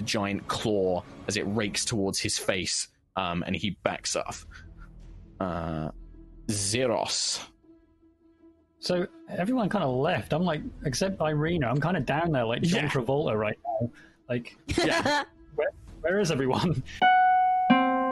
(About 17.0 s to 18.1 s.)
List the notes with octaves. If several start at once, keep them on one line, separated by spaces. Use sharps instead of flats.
F#5
C4